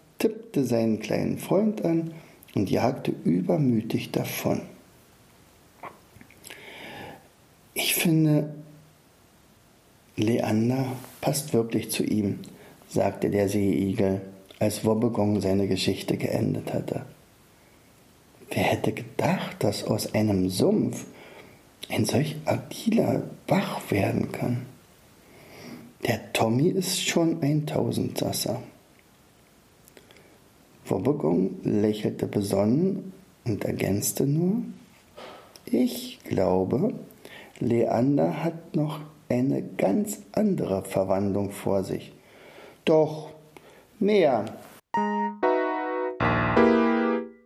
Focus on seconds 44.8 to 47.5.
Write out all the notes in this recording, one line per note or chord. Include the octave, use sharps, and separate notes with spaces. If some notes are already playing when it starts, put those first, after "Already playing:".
G#3 A#5
D#4 F#4 B4 E5 A#5
A#1 D#2 B6
A#3 E4 G4 G#4 B4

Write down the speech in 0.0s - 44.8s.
tippte seinen kleinen Freund an und jagte übermütig davon. Ich finde, Leander passt wirklich zu ihm, sagte der Seeigel, als Wobbegong seine Geschichte geendet hatte. Wer hätte gedacht, dass aus einem Sumpf ein solch agiler Bach werden kann? Der Tommy ist schon ein Tausendsasser. Wobbegong lächelte besonnen und ergänzte nur, ich glaube, Leander hat noch eine ganz andere Verwandlung vor sich. Doch mehr